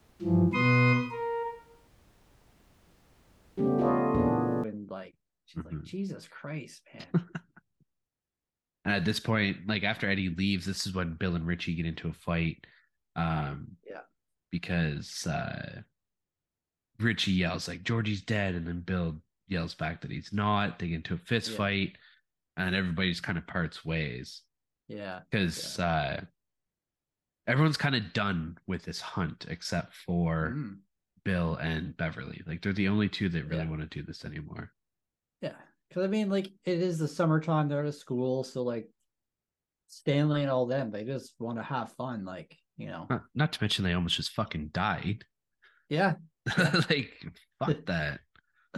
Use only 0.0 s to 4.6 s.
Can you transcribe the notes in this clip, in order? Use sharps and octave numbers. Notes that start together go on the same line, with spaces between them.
G2 E3 F3
B2 B4 C6 D#6
A#4
C#3 G3 A3 B3 C#4 G4
B3 F4 A4 B4 C#5 D#5
A#2 E3 A#3 B3 D4 G#4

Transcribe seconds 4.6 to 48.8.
And like, she's like, Mhm. Jesus Christ, man. And at this point, like after Eddie leaves, this is when Bill and Richie get into a fight. Um, Yeah. Because uh, Richie yells like Georgie's dead, and then Bill yells back that he's not. They get into a fist Yeah. fight, and everybody's kind of parts ways yeah. because uh, everyone's kind of done with this hunt except for Mm. Bill and Beverly. Like they're the only two that really Yeah. want to do this anymore. Yeah. Cause I mean, like, it is the summertime. They're out of school. So, like, Stanley and all them, they just want to have fun. Like, you know, Not, not to mention they almost just fucking died. yeah. like fuck that.